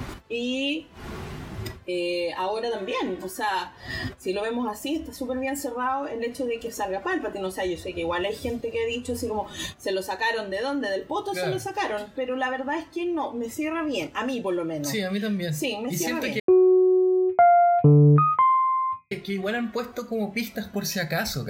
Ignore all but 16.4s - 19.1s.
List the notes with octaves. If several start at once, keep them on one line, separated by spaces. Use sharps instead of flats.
F#4
F5
D3
D#6
C6